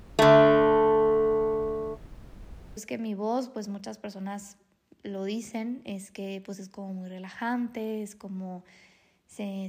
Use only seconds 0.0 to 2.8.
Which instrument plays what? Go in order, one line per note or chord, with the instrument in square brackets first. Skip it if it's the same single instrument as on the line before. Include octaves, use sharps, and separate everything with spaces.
[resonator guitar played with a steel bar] D3 A3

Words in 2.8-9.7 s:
es que mi voz, pues muchas personas lo dicen, es que pues es como muy relajante, es como se,